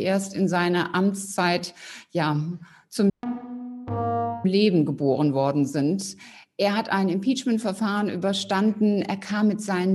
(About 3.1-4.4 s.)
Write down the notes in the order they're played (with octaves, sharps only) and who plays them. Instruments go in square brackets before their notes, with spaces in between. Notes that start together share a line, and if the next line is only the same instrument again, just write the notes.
[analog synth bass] B3
[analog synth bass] G#2 [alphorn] A#3